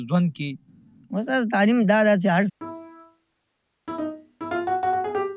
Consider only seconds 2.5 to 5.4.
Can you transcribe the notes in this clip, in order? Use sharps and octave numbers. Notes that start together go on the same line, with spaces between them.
E4
E4
D#4
E4
F4
F#4
F#4
F#4
G#4
G4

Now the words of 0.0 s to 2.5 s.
ژوند کې؟ وسه تعلیم دا چې هر